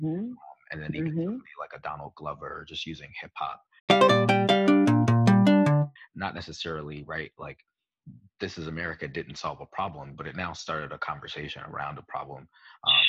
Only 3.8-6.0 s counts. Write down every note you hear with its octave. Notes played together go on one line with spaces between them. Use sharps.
G3 F5
C5
A#2 D5
G3 G5
G3 F5
D4
A#2
A#2
G3
D4
D3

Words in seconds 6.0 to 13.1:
not necessarily right like this is America didn't solve a problem, but it now started a conversation around a problem. Um,